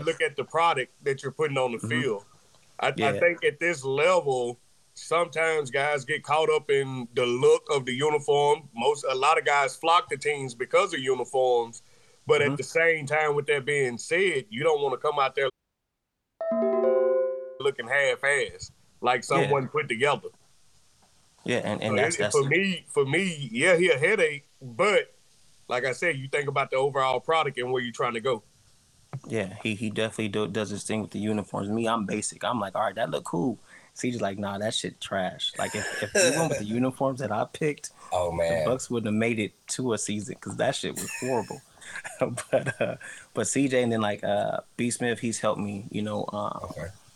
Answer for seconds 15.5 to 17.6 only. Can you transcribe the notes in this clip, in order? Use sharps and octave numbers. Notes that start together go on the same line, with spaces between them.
E5
A#3
G4
F#4
C5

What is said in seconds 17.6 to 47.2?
looking half-assed, like someone yeah. put together. Yeah, and, and so that's, that's for me. For me, yeah, he a headache, but like I said, you think about the overall product and where you're trying to go. Yeah, he he definitely do, does his thing with the uniforms. Me, I'm basic. I'm like, all right, that look cool. CJ's like, nah, that shit trash. Like if, if we went with the uniforms that I picked, oh man, the Bucs wouldn't have made it to a season because that shit was horrible. but uh, but CJ and then like uh, B Smith, he's helped me, you know, um, okay